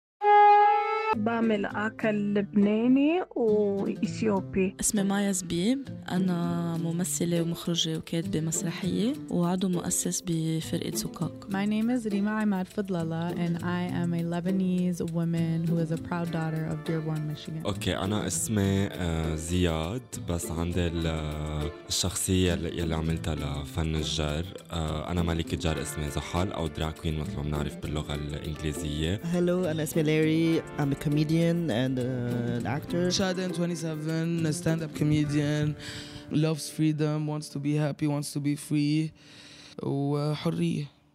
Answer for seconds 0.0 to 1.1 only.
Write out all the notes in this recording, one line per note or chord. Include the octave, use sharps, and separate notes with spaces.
G#4
A4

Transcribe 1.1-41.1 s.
بعمل أكل لبناني وإثيوبي. اسمي مايا زبيب. أنا ممثلة ومخرجة وكاتبة مسرحية وعضو مؤسس بفرقة سكاك My name is Rima Ahmad Fadlala, and I am a Lebanese woman who is a proud daughter of Dearborn, Michigan. okay أنا اسمي آه، زياد بس عندي آه، الشخصية اللي عملتها لفن الجر آه، أنا ملكة الجر اسمي زحل أو drag queen مثل ما بنعرف باللغة الإنجليزية. hello أنا اسمي ليري I'm comedian and actor شادن 27 stand up comedian loves freedom wants to be happy wants to be free وحرية.